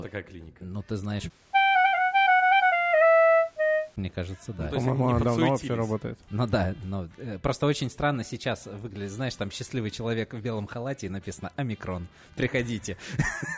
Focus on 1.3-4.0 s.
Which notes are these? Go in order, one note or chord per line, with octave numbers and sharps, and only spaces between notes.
G5
F#5
G5
F5
F#5
G5
F#5
F#5
G5
F#5
F5
D#5
E5
D#5